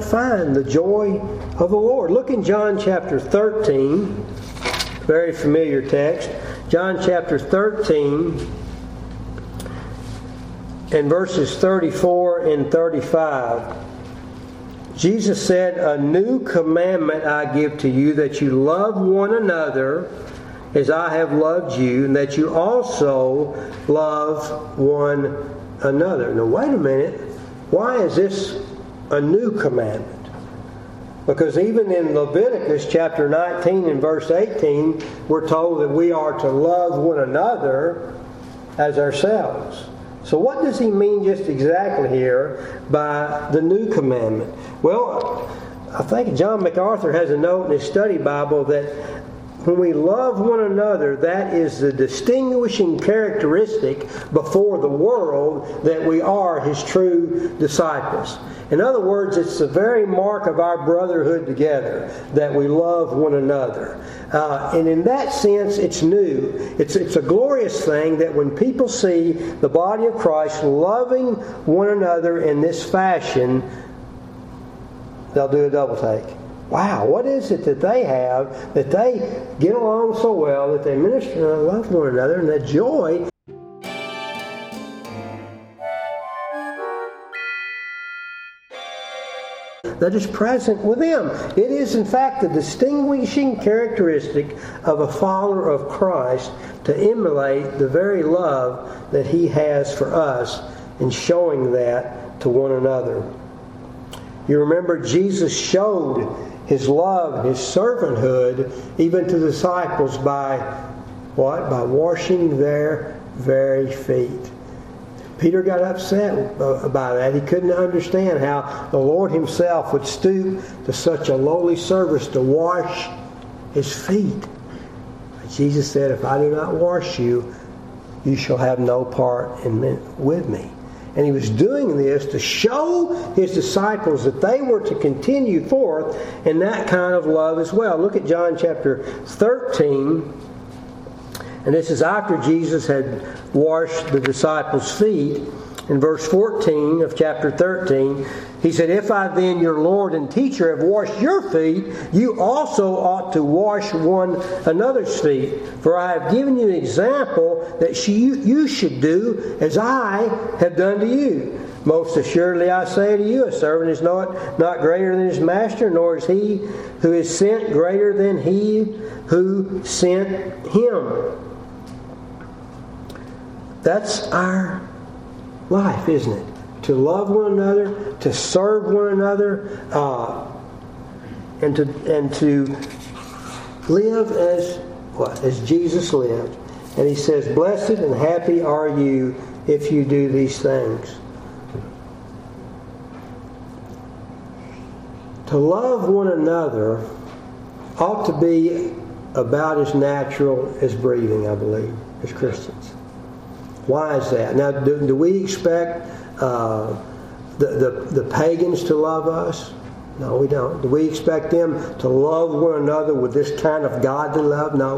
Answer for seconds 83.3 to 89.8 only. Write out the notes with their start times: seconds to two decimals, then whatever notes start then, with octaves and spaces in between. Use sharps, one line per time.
83.47 C#3 F4 G4
83.84 G2 F#3 B3 G#4 D5 E5 G5 A5
84.35 C3 D#3 A#3 G#4 E5
84.72 A3 C#4 G4 A#4 C5
85.05 G#1 A2 F3 A#3 D4
85.79 D5 E5 F#5 A5
86.20 D5 F#5 G5 C6
86.50 D4 G#5 G#6
86.76 F#4 G4 A#4 E6
87.33 F6 A6 B6 D#7
88.71 C5 C#5 D#5 F5 G5 D6